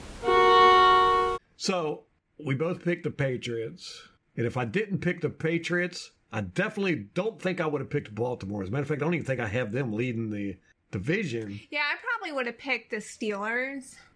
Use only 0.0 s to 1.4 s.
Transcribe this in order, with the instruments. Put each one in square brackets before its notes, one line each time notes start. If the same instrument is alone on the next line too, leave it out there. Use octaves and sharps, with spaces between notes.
[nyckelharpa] F#4 A#4